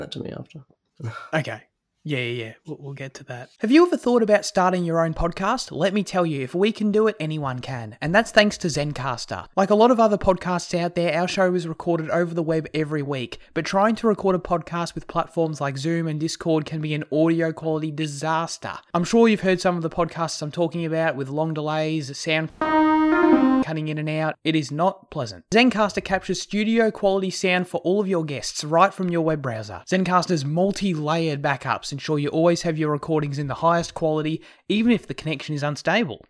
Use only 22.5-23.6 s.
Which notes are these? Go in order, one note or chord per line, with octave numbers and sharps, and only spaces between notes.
D#4
F4
D#4
C4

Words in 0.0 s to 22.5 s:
that to me after. Okay. Yeah, yeah, yeah. We'll, get to that. Have you ever thought about starting your own podcast? Let me tell you, if we can do it, anyone can. And that's thanks to Zencastr. Like a lot of other podcasts out there, our show is recorded over the web every week. But trying to record a podcast with platforms like Zoom and Discord can be an audio quality disaster. I'm sure you've heard some of the podcasts I'm talking about with long delays, sound